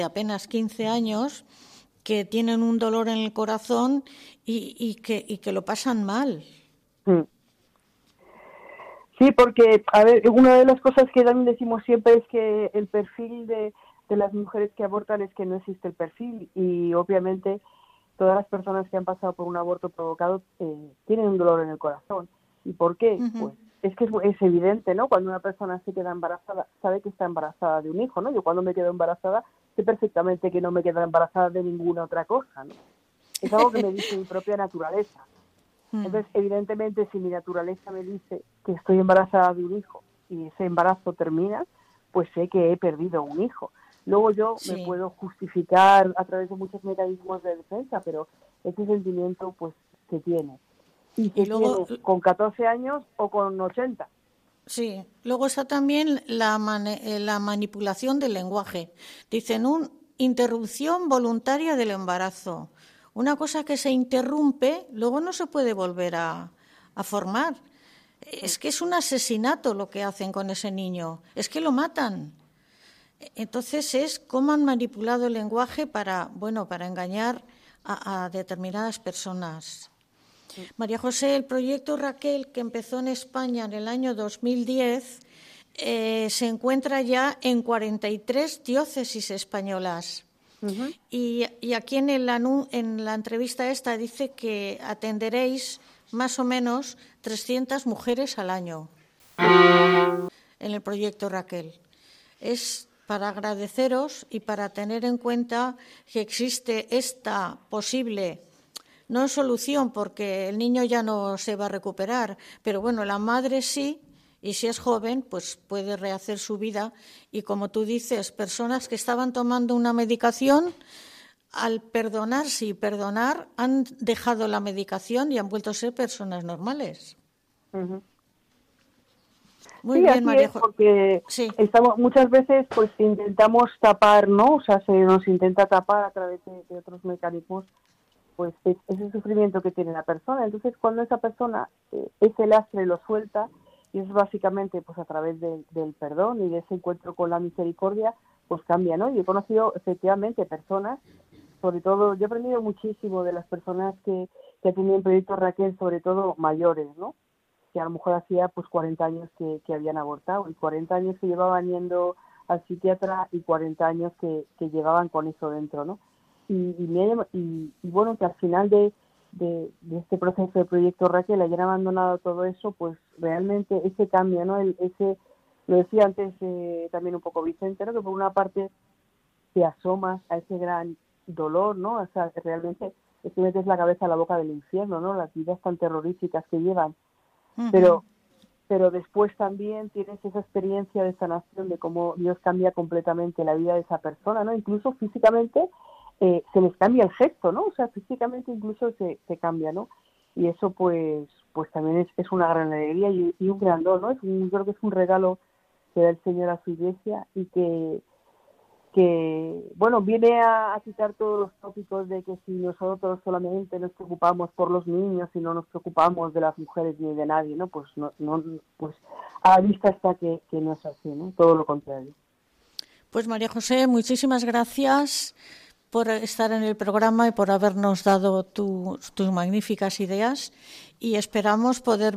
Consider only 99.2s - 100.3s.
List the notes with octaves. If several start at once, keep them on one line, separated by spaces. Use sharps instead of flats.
F3 F#4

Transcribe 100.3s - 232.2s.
en el proyecto Raquel. Es para agradeceros y para tener en cuenta que existe esta posible no es solución porque el niño ya no se va a recuperar, pero bueno, la madre sí, y si es joven, pues puede rehacer su vida. Y como tú dices, personas que estaban tomando una medicación, al perdonarse y perdonar, han dejado la medicación y han vuelto a ser personas normales. Muy sí, bien, así María es, porque Sí. estamos muchas veces pues intentamos tapar, ¿no? O sea, se nos intenta tapar a través de, de otros mecanismos pues e- ese sufrimiento que tiene la persona. Entonces, cuando esa persona eh, ese lastre lo suelta y es básicamente pues a través de- del perdón y de ese encuentro con la misericordia, pues cambia, ¿no? Y he conocido efectivamente personas, sobre todo, yo he aprendido muchísimo de las personas que, que tenían proyectos Raquel, sobre todo mayores, ¿no? que a lo mejor hacía pues 40 años que, que habían abortado y 40 años que llevaban yendo al psiquiatra y 40 años que, que llevaban con eso dentro, ¿no? Y, y, me y- y bueno, que al final de, de, de este proceso de Proyecto Raquel hayan abandonado todo eso, pues realmente ese cambio, ¿no? El, ese, lo decía antes eh, también un poco Vicente, ¿no? Que por una parte te asomas a ese gran dolor, ¿no? O sea, realmente es que metes la cabeza a la boca del infierno, ¿no? Las vidas tan terroríficas que llevan pero pero después también tienes esa experiencia de sanación de cómo Dios cambia completamente la vida de esa persona, ¿no? Incluso físicamente eh, se les cambia el gesto, ¿no? O sea, físicamente incluso se, se cambia, ¿no? Y eso pues pues también es, una gran alegría y, un gran don, ¿no? Es un, yo creo que es un regalo que da el Señor a su iglesia y que que, bueno, viene a, a quitar todos los tópicos de que si nosotros solamente nos preocupamos por los niños y no nos preocupamos de las mujeres ni de nadie, ¿no? Pues no, no pues a vista está que, que no es así, ¿no? Todo lo contrario. Pues María José, muchísimas gracias por estar en el programa y por habernos dado tu- tus magníficas ideas y esperamos poder